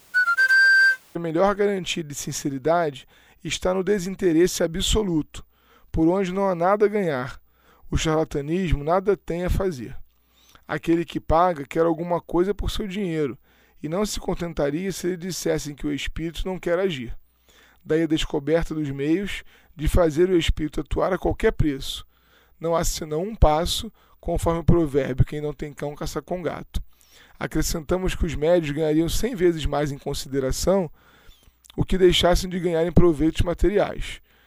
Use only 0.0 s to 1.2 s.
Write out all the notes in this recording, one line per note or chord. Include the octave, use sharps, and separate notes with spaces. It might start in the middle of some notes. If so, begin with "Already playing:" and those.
F#6
F6
G6
G6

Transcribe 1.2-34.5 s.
a melhor garantia de sinceridade está no desinteresse absoluto, por onde não há nada a ganhar. O charlatanismo nada tem a fazer. Aquele que paga quer alguma coisa por seu dinheiro, e não se contentaria se lhe dissessem que o espírito não quer agir. Daí a descoberta dos meios de fazer o espírito atuar a qualquer preço. Não há senão um passo, conforme o provérbio: quem não tem cão caça com gato. Acrescentamos que os médios ganhariam cem vezes mais em consideração o que deixassem de ganhar em proveitos materiais.